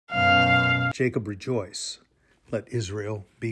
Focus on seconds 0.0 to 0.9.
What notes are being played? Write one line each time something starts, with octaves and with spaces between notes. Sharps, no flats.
F#2 B2 F5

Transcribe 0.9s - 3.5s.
Jacob rejoice, let Israel be